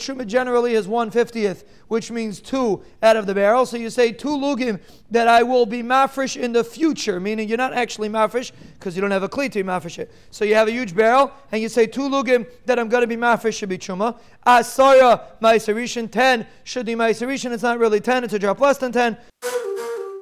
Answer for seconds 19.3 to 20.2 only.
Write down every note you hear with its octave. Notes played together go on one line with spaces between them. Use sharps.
B4
A#4
G4
A#4
G4